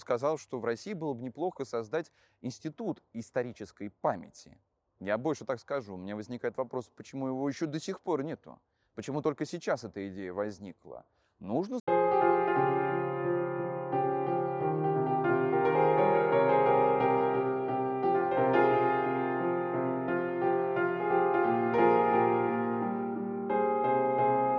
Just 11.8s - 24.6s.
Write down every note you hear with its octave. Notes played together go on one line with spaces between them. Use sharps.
F3 G#4 C5
G4
F3 F4 G#4
F4
C#3 G4
F3
F3
F3
C#3 G4
F3 G4
D#3 G4
G4
C3
G4
F4
C3 G4
G4 A#4
D#3 A#4
G#4 C5
G3 A#4 C#5
A#4 C#5
C3 A#4 C#5
G#4 C5
C3 G4 A#4
C3 G4 A#4
C3 G4
C3 G4
F3 G4
F4
G4
C5
C3 G4 A#4
F4 G#4
C3
C3
F3
C3
F3 F4
F3 G4
F3 F4
G#4
F3 G4
F4
A#2 G4
A#4
F3 F4 G#4
A#2 G4 A#4
A#2
G3
G3
G3 G#4 C5
C3 G#4 C5
C3 G#4 C5